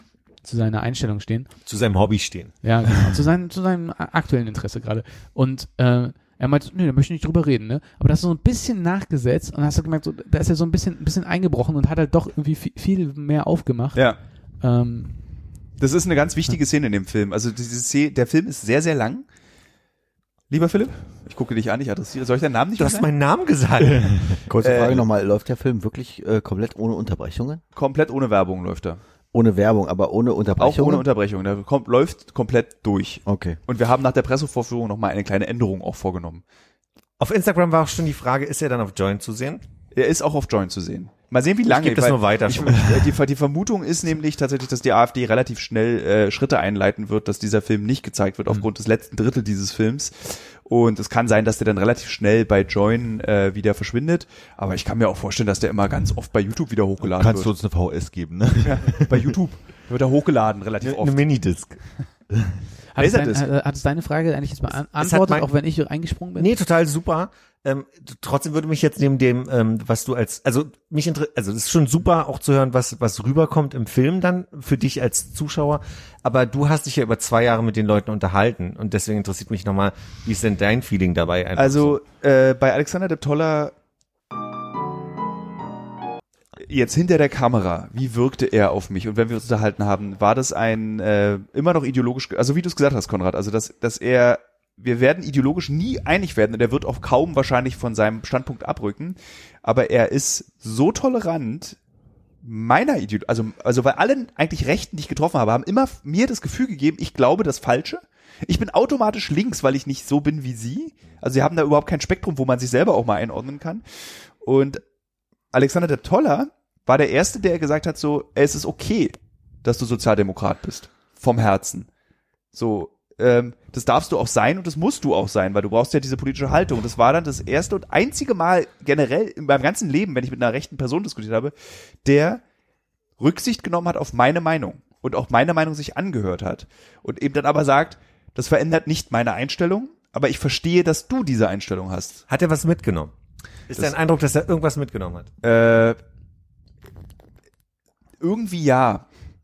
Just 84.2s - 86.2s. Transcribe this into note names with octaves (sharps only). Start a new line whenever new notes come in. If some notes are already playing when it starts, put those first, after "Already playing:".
B2 G#3 D#4 D6
D6
F2 D3 F#3 B5
F2 D#3 G#3 B5
B2 G#3 D4 A#5
F#5
F3 A#3 D4 F4 G#5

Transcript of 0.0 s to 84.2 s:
zu seiner Einstellung stehen. Zu seinem Hobby stehen. Ja, genau. zu, seinem, zu seinem aktuellen Interesse gerade. Und äh, er meinte, nee, da möchte ich nicht drüber reden, ne? Aber das ist so ein bisschen nachgesetzt und hast du gemerkt, so, da ist er so ein bisschen, ein bisschen eingebrochen und hat halt doch irgendwie viel, viel mehr aufgemacht. Ja. Ähm, Das ist eine ganz wichtige Szene in dem Film. Also diese Szene, der Film ist sehr, sehr lang. Lieber Philipp, ich gucke dich an, ich adressiere. Soll ich deinen Namen nicht Du hast meinen Namen gesagt. Kurze Äh, Frage nochmal, läuft der Film wirklich äh, komplett ohne Unterbrechungen? Komplett ohne Werbung läuft er. Ohne Werbung, aber ohne Auch Unterbrechungen? ohne Unterbrechung. Der kommt, läuft komplett durch. Okay. Und wir haben nach der Pressevorführung nochmal eine kleine Änderung auch vorgenommen. Auf Instagram war auch schon die Frage, ist er dann auf Join zu sehen? Er ist auch auf Join zu sehen. Mal sehen, wie lange. geb das weil nur weiter Ich, schon. die, die Vermutung ist nämlich tatsächlich, dass die AfD relativ schnell äh, Schritte einleiten wird, dass dieser Film nicht gezeigt wird aufgrund des letzten Drittel dieses Films. Und es kann sein, dass der dann relativ schnell bei Join äh, wieder verschwindet. Aber ich kann mir auch vorstellen, dass der immer ganz oft bei YouTube wieder hochgeladen Kannst du wird. uns eine VS geben, ne? Ja, bei YouTube wird er hochgeladen relativ Eine oft. Minidisc. hat, es dein, Laserdisc. hat, es deine Frage eigentlich jetzt hat beantwortet, mein- auch wenn ich eingesprungen bin? Nee, total super. Ähm, trotzdem würde mich jetzt neben dem, ähm, was du als, also mich interessiert, also es ist schon super auch zu hören, was was rüberkommt im Film dann für dich als Zuschauer. Aber du hast dich ja über zwei Jahre mit den Leuten unterhalten und deswegen interessiert mich nochmal, wie ist denn dein Feeling dabei? Einfach Also äh, bei Alexander de Toller